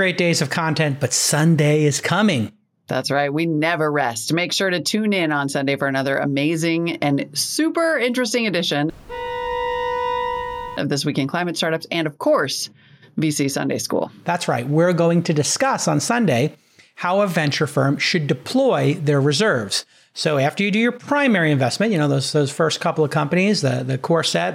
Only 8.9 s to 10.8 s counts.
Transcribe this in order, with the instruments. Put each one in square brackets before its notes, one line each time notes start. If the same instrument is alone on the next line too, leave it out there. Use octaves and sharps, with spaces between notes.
[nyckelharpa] B4 A#5